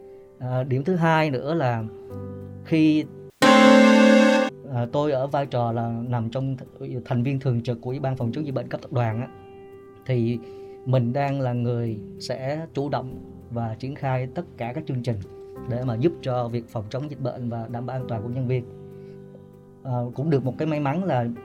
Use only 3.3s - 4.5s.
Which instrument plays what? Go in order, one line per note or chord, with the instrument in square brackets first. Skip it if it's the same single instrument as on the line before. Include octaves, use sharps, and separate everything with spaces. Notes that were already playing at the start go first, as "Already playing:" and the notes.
[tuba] A3 [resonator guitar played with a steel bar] C4 [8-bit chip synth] D4 C5 C#5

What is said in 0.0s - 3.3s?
À, điểm thứ hai nữa là khi